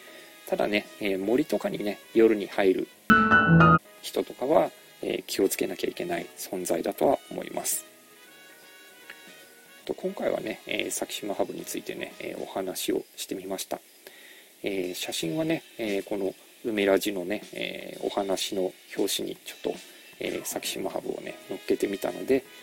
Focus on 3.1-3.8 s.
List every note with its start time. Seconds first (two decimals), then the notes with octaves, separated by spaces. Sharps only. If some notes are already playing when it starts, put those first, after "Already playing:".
Already playing: A3 E6 F#6
3.31 E6 F#6
3.47 E2
3.60 D#6 F6